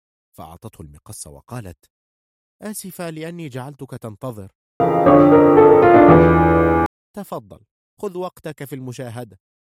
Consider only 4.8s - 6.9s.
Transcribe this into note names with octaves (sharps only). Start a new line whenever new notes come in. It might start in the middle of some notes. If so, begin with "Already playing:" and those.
Already playing: F2 C#3 E3 A#4 F5
F2 D3 C#5
A#4
A4
A#4
F4
D4
E2 E3